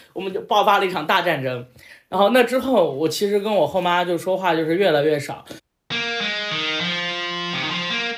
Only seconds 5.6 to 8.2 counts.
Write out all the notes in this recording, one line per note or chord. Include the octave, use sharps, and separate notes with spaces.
A#3
G#3
D#3
F3
C3
D#3
F3
A#3